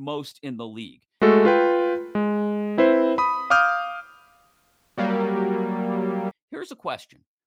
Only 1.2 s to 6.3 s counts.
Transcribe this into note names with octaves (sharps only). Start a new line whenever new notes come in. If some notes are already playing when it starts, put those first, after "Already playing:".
G#3 A3 F#4 A4
F4 B4 G5
G#3
C4 E4 B4 C5
B5 D#6
F5 D6 D#6 F6 G6
F#3 G3 A#3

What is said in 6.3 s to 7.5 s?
Here's a question.